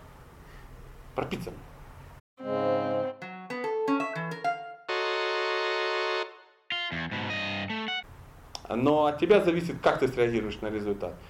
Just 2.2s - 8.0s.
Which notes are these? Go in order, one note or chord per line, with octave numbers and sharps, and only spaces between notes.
G#2 C#3 G#3 C4
F#3
B3
A4
C#4
E5
E3
A#4
F5
F#4 A4 C#5 D#5 A#5 C6
F4
E2
G#2 B2
G2 D#5
A3
F#5